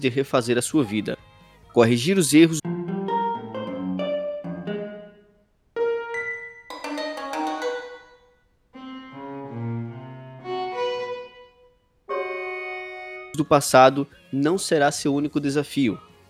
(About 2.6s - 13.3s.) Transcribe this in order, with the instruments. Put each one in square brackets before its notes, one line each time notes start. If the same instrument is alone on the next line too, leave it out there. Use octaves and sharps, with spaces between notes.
[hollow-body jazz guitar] F3
G3
A#4
A2
C5
F#2
D5
F2
G#3
[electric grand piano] A#4
B6
[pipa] B5
D4
D#5
C#4
D#3
F#4
B4
[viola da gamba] C4
C#3
A#2
C3
F#4
B4
[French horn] F#4 [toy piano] G4 C#5 C6 [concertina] D#5 F#5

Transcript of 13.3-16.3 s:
do passado não será seu único desafio,